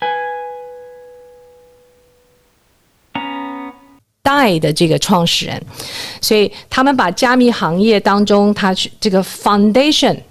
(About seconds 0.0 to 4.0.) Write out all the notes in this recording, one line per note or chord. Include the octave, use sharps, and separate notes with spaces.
B4 G#5
B3 C#4 A#5